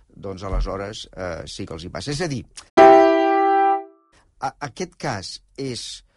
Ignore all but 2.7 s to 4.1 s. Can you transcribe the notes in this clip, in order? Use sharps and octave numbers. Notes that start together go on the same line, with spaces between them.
E4 G4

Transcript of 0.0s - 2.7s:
doncs aleshores eh, sí que els hi passa. És a dir,